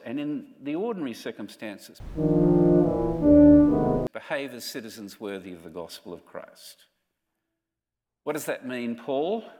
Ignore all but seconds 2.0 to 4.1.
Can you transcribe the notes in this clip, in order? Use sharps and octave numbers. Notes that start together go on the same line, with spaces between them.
D#3 F3 D4
A#2 E3
D#2 D4
C3 D#3 G#3 A3 B3 F#4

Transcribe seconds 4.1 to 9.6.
Behave as citizens worthy of the gospel of Christ. What does that mean, Paul?